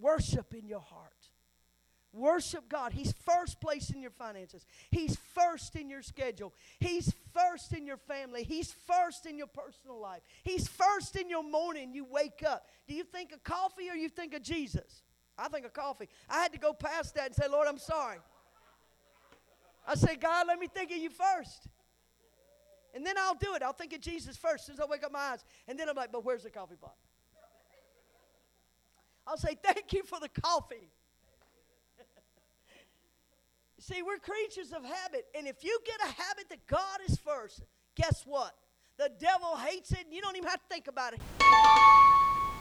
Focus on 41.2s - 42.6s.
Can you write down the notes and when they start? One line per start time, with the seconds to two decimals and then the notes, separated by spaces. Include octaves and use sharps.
41.40 C#6
41.52 A5
41.64 D6
41.76 C#6